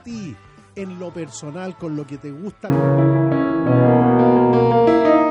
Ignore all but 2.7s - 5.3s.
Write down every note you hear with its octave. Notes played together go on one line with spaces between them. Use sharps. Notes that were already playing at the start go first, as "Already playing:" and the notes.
Already playing: C#3 E3 A#3 C#4
E3
E4
E4
C#4
E3
B2 C#4
A#3
A#3
A#3
A#3
A#3
A#3
E4
D#4